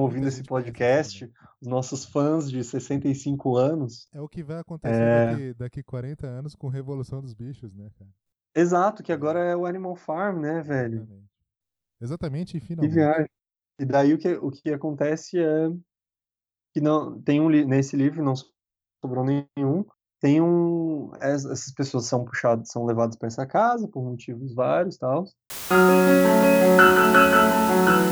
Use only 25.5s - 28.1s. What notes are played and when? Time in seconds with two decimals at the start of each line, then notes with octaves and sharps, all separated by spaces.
25.70 F#3 D#6 F6
25.88 C#4
26.07 C#4
26.25 A3
26.43 C#4
26.61 F#3
26.78 F#3 E6 F#6
26.96 A3 E6 F#6
27.14 C#4 E6 F#6
27.33 A3 E6 F#6
27.51 A3
27.69 F#3
27.87 E3 E6 F#6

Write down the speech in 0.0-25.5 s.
ouvindo esse podcast, os nossos fãs de 65 anos. É o que vai acontecer é... daqui, daqui 40 anos com Revolução dos Bichos, né, cara? Exato, que agora é o Animal Farm, né, velho? Exatamente, Exatamente e finalmente. E, viagem. e daí o que, o que acontece é que não tem um nesse livro não sobrou nenhum. Tem um essas pessoas são puxadas, são levadas para essa casa por motivos vários, tal.